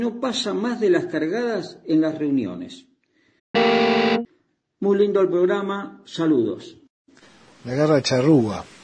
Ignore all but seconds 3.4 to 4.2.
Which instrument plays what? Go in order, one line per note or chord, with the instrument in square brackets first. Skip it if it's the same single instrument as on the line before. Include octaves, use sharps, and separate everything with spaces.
[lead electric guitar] A3 G4 [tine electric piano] A#3